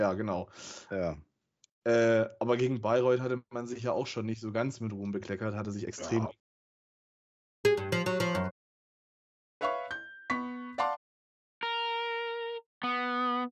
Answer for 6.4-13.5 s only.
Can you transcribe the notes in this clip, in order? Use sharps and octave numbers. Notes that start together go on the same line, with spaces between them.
G#4
G2
F3
F#3
F3
F#2
B4 C#5 E5 F5 B5 C#6
G6
B3 C#6 B6
D5 F5 F#5 A5 C6 D6
A#4
B3